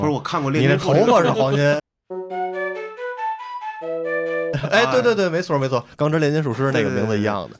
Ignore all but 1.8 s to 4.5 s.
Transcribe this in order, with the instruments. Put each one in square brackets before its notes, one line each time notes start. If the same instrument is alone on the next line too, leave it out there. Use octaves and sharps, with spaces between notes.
[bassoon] F#3
[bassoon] F#3 [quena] F#5
[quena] D5
A4
B4
A5
B5
A5
[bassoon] E3 [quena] E5
[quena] D5
D5